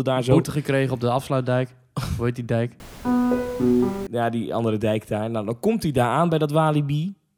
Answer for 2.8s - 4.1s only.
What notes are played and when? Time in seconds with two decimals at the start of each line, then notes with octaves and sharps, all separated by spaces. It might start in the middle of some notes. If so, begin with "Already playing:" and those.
3.05 B3
3.31 B4
3.60 B2
3.82 G3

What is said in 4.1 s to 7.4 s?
Ja, die andere dijk daar. Nou, dan komt hij daar aan bij dat Walibi.